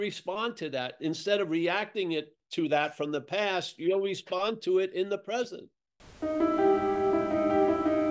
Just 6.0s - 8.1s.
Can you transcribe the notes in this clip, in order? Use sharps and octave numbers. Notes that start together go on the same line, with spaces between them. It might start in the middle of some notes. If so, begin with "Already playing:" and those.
D#4
E4
G4
G4
G4
E4
D#4
G4
E4
D#4